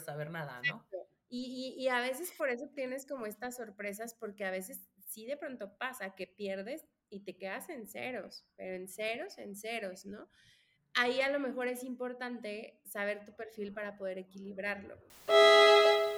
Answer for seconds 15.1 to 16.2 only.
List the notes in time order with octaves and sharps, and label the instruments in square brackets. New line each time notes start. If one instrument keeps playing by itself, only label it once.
[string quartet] G#4 E5